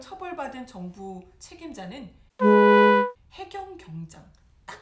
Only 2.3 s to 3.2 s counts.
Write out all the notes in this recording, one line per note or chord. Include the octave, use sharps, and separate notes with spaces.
G#3 B4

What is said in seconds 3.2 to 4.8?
해경 경장 딱